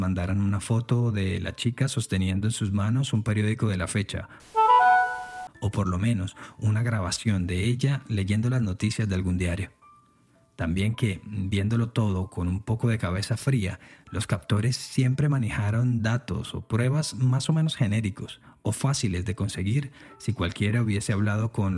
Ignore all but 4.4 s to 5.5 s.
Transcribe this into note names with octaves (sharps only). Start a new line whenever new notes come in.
A4
B4
F#5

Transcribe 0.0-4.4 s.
mandaran una foto de la chica sosteniendo en sus manos un periódico de la fecha,